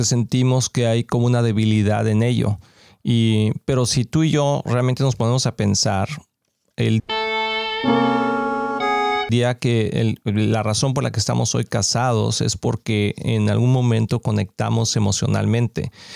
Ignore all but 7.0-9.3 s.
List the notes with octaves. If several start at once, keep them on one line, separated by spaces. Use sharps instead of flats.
A3 A4
C3 A#3 C#4
G#4 F#5